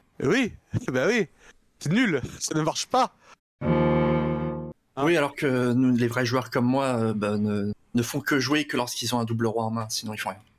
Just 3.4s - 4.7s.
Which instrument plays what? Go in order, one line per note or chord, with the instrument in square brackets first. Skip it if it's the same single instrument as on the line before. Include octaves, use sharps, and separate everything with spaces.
[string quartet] D#2 F3